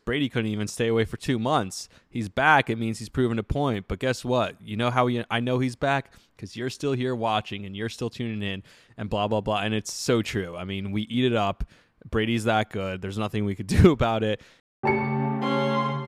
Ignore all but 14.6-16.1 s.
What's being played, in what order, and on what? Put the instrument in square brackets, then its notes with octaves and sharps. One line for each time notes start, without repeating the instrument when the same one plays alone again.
[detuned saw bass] C#3 [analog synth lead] A3 [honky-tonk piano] G4 A5 C#7
[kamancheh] C#4 C6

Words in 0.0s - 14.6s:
Brady couldn't even stay away for two months. He's back. It means he's proven a point. But guess what? You know how he, I know he's back because you're still here watching and you're still tuning in and blah, blah, blah. And it's so true. I mean, we eat it up. Brady's that good. There's nothing we could do about it.